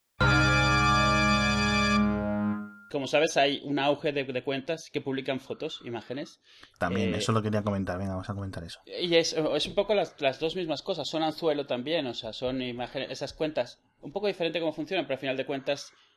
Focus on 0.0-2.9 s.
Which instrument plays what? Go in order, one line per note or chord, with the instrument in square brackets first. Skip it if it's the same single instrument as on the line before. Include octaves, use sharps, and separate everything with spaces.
[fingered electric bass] C2 [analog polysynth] G#2 [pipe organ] D5 G#5 D6 [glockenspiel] F6